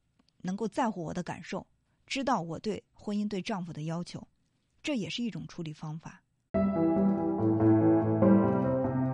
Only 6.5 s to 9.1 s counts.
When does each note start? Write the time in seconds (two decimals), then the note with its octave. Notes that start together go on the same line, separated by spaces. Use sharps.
6.54 G3 E5
6.76 E3
6.96 G3
7.18 E3
7.38 A2
7.60 A2
7.81 E3
8.02 A2
8.22 G3 C5
8.44 C3
8.64 C4
8.84 C3